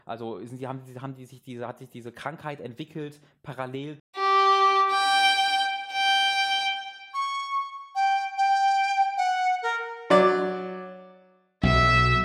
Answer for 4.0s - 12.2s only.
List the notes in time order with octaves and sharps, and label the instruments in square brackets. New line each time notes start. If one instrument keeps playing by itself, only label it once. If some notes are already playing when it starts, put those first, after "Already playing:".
[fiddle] G4
G5
G5
[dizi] C#6
G5
G5
F#5
A#4
[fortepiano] F#3 D5
[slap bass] B1 B2 [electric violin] E5 E6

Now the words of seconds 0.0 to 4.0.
Also sind die, haben, die, haben die sich diese, hat sich diese Krankheit entwickelt parallel